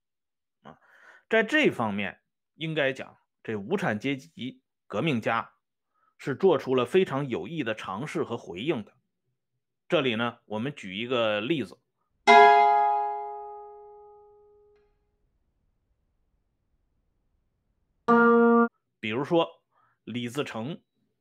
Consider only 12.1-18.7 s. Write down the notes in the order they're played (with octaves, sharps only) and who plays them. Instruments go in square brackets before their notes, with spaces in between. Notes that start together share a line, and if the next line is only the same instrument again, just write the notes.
[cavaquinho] G#4 F5 G#5 B5
[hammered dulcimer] A#3